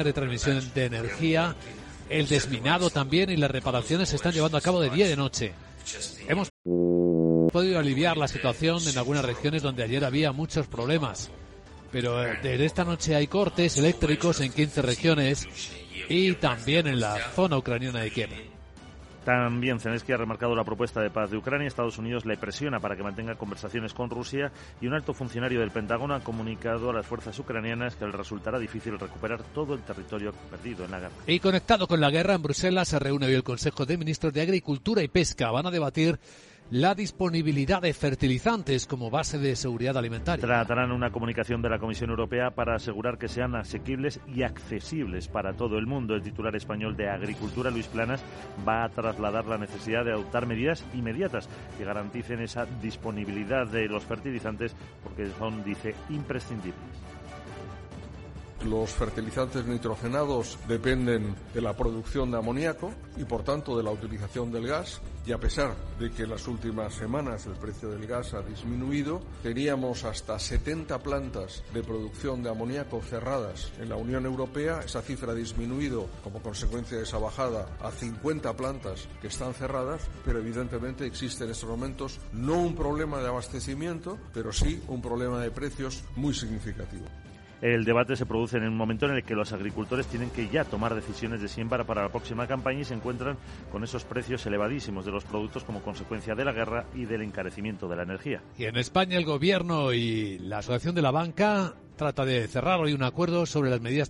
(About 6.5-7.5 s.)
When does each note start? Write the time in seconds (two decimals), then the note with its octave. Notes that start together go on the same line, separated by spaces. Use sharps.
6.67 F2
7.13 E2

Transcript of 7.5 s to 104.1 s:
podido aliviar la situación en algunas regiones donde ayer había muchos problemas, pero eh, desde esta noche hay cortes eléctricos en 15 regiones y también en la zona ucraniana de Kiev. También Zelensky ha remarcado la propuesta de paz de Ucrania. Estados Unidos le presiona para que mantenga conversaciones con Rusia y un alto funcionario del Pentágono ha comunicado a las fuerzas ucranianas que le resultará difícil recuperar todo el territorio perdido en la guerra. Y conectado con la guerra, en Bruselas se reúne hoy el Consejo de Ministros de Agricultura y Pesca. Van a debatir la disponibilidad de fertilizantes como base de seguridad alimentaria. Tratarán una comunicación de la Comisión Europea para asegurar que sean asequibles y accesibles para todo el mundo. El titular español de Agricultura, Luis Planas, va a trasladar la necesidad de adoptar medidas inmediatas que garanticen esa disponibilidad de los fertilizantes porque son, dice, imprescindibles. Los fertilizantes nitrogenados dependen de la producción de amoníaco y por tanto de la utilización del gas y a pesar de que en las últimas semanas el precio del gas ha disminuido, teníamos hasta 70 plantas de producción de amoníaco cerradas en la Unión Europea. Esa cifra ha disminuido como consecuencia de esa bajada a 50 plantas que están cerradas, pero evidentemente existe en estos momentos no un problema de abastecimiento, pero sí un problema de precios muy significativo. El debate se produce en un momento en el que los agricultores tienen que ya tomar decisiones de siembra para la próxima campaña y se encuentran con esos precios elevadísimos de los productos como consecuencia de la guerra y del encarecimiento de la energía. Y en España el gobierno y la Asociación de la Banca trata de cerrar hoy un acuerdo sobre las medidas